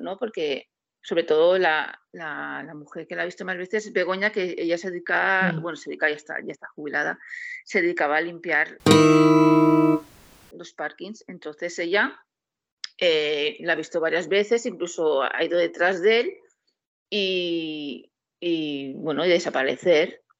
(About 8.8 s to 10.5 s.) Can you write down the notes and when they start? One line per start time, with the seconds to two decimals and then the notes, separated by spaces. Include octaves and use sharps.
8.86 D#3 E4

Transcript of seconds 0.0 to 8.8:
¿no? Porque sobre todo la, mujer que la ha visto más veces es Begoña, que ella se dedica, mm. bueno, se dedica, ya está, ya está jubilada, se dedicaba a limpiar